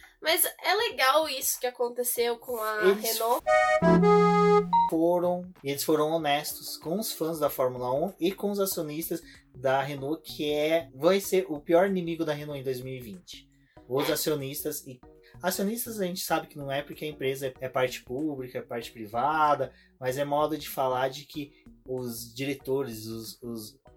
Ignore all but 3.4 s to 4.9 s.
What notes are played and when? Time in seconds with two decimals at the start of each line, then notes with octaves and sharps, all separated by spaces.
3.47 D#5 F#5
3.82 D2 F3 E4
4.02 G#4
4.73 A#5